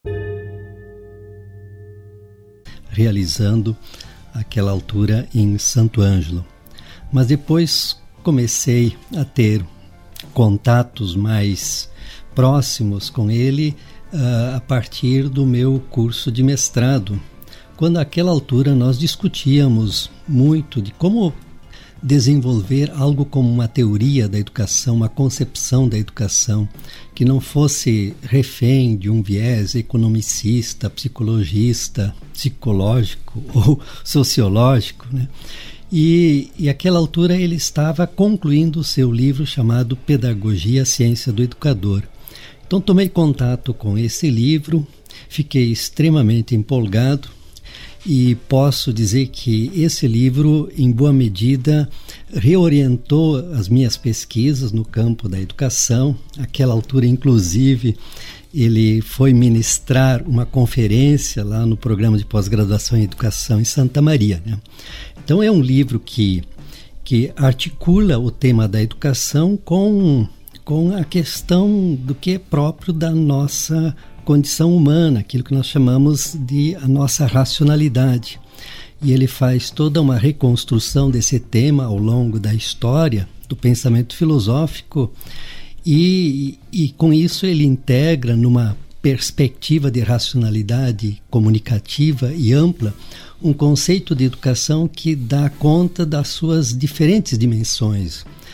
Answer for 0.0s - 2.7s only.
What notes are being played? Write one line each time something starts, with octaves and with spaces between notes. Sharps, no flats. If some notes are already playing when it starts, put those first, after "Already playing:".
A1 G2 G#4 A6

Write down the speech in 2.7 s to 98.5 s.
realizando aquela altura em Santo Ângelo. Mas depois comecei a ter contatos mais próximos com ele uh, a partir do meu curso de mestrado, quando naquela altura nós discutíamos muito de como desenvolver algo como uma teoria da educação, uma concepção da educação que não fosse refém de um viés economicista, psicologista, psicológico ou sociológico, né? E, e àquela altura ele estava concluindo o seu livro chamado Pedagogia, Ciência do Educador. Então tomei contato com esse livro, fiquei extremamente empolgado e posso dizer que esse livro, em boa medida, reorientou as minhas pesquisas no campo da educação. Aquela altura, inclusive, ele foi ministrar uma conferência lá no programa de pós-graduação em educação em Santa Maria. Né? Então, é um livro que, que articula o tema da educação com, com a questão do que é próprio da nossa condição humana, aquilo que nós chamamos de a nossa racionalidade. E ele faz toda uma reconstrução desse tema ao longo da história do pensamento filosófico e, e com isso ele integra numa perspectiva de racionalidade comunicativa e ampla um conceito de educação que dá conta das suas diferentes dimensões.